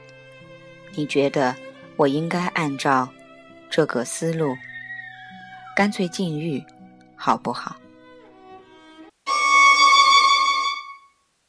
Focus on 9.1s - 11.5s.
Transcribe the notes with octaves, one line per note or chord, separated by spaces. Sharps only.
C#6 D6